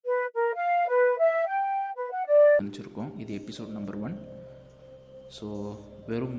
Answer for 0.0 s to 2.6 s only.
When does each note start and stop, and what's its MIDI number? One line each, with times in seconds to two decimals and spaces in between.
0.06 0.25 71
0.34 0.52 70
0.55 0.87 77
0.87 1.17 71
1.19 1.45 76
1.47 1.90 79
1.95 2.10 71
2.11 2.25 78
2.26 2.56 74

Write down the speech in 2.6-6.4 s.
நினச்சிருக்கோம். இது எபிசோட் நம்பர் ஒன் ஸோ வெறும்